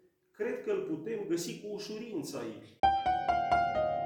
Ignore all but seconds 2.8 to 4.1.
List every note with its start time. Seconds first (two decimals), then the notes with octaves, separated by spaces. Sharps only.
2.83 G5
3.06 F#5
3.29 F5
3.52 F5
3.75 D#5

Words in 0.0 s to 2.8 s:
cred că îl putem găsi cu ușurință aici.